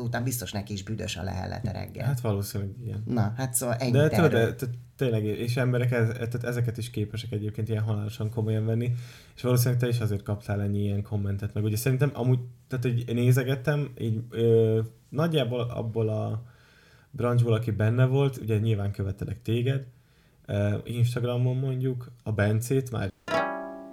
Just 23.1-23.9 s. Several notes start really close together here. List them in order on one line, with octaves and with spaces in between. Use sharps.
F4 E4 C#4 G3